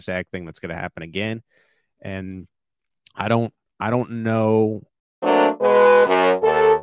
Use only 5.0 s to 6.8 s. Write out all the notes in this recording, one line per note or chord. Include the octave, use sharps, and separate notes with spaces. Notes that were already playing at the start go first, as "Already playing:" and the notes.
F#3 A3 A#3 C4 D4
B2 G#3 B4
F#2
D#2 A4